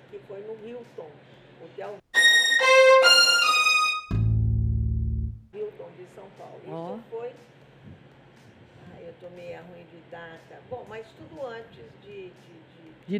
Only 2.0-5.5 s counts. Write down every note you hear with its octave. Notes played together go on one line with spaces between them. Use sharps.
A#6
C5
F6
D#6
A1 D2